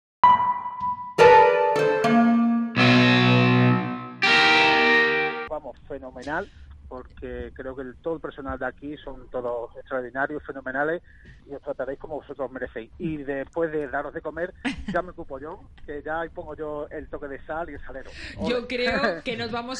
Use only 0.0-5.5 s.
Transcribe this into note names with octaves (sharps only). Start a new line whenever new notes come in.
B5
G#4 A#4 B4 D5 A5
A4 C5
A#3
B1 F#3
G4 A#4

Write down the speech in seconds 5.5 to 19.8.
vamos, fenomenal, porque creo que el- todo el personal de aquí son todos extraordinarios, fenomenales y os trataréis como vosotros merecéis. Y después de daros de comer, ya me ocupo yo, que ya ahí pongo yo el toque de sal y el salero. Yo creo que nos vamos